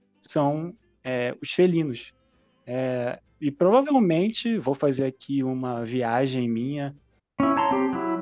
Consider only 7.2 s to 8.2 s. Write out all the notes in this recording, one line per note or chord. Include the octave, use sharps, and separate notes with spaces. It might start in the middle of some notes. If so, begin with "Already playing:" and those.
C#4 E4
C#5 A5 A#5 C6
C4 G4
F#3 E4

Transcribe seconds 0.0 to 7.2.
são é, os felinos. É, e provavelmente vou fazer aqui uma viagem minha.